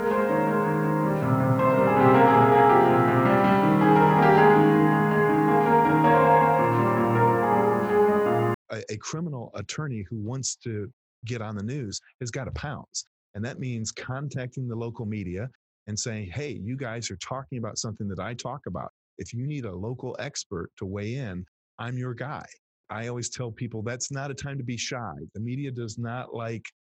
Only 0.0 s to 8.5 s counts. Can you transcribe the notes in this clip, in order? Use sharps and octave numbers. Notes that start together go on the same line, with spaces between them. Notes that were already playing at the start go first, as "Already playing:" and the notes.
Already playing: G#3 A#3 A#4
G#3 C5
D#3 C#5
G#3 A#4
D#3
D#3
G3
C3
C3
C3 C5
G3 A#4
G#4
C3 G4
A#3 A#4
C3 G#4
G#4
A#3 G#4
F3 G4
C3
C3
G3
G3
D#3
D#3 G#4
D#3 A#4
G#4
A#3 G4
G#3 G#4
D#3
D#3
G#3
G#3
D#3
A#3 G#4
A#3 A#4
D#3 A#4
A#3 C#5
C5
A#3 A#4
C5
A#3
A#2
G3
A#2
A#2 A#4
A#3 A#4
G#4
G3
G#4
G#3 G#4
G#3 G#4
G#3 D#5
A#2 F5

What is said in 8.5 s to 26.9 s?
a, a criminal attorney who wants to get on the news has got to pounce, and that means contacting the local media and saying, "Hey, you guys are talking about something that I talk about. If you need a local expert to weigh in, I'm your guy." I always tell people that's not a time to be shy. The media does not like